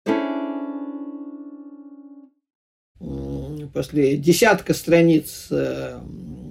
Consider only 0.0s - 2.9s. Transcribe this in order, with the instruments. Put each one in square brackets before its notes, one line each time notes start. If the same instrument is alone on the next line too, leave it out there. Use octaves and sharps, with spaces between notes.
[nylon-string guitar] C#4 D4 E4 G#4 A4 C5